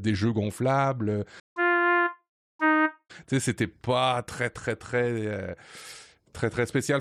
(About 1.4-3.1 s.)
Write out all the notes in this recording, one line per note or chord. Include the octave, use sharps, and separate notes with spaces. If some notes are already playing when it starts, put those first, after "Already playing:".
F4
D#4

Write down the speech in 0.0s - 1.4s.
des jeux gonflables.